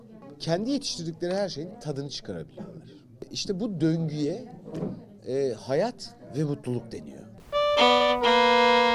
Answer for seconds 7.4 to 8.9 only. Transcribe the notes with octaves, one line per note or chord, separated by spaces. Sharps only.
D5
B3 D5
D5
D5
A#3 B4